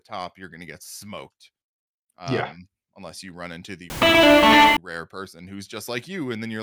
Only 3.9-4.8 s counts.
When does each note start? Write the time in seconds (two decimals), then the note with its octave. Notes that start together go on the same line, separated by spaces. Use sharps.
4.03 E4
4.14 E4
4.23 D4
4.43 A3
4.53 D4